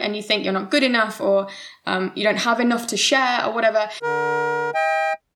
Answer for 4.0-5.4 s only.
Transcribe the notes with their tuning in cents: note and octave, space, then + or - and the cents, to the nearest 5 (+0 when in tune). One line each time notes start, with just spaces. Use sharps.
D3 +0 A#4 +30
D#5 +40 G5 +30